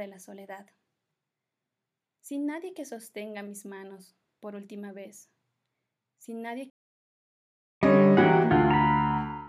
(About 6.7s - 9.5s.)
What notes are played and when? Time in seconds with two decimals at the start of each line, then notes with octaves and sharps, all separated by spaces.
7.83 D3 G3 C#4 D#5
8.17 E3 F#3 A#3 G4 F#5
8.51 D2 F4
8.71 A#5 B5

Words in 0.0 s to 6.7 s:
de la soledad sin nadie que sostenga mis manos por última vez, sin nadie